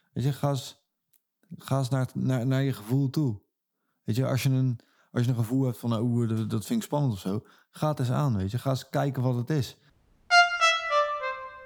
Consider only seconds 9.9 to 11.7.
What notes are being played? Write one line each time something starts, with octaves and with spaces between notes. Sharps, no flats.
F5
E5
D5
C5